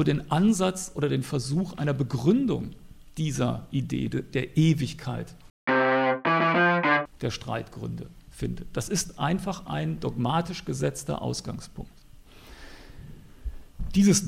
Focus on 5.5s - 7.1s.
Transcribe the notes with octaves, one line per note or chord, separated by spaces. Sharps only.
C3
E3
E3
F3
D3